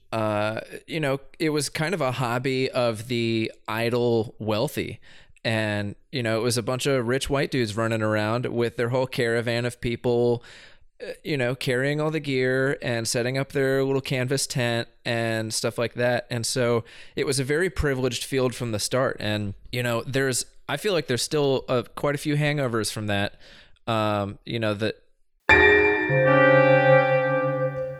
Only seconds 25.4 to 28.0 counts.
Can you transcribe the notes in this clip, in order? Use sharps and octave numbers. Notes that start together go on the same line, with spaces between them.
D#4 F#4 G#4 A5 A6 A#6 D7
C#3 C5
C#4 D4 G4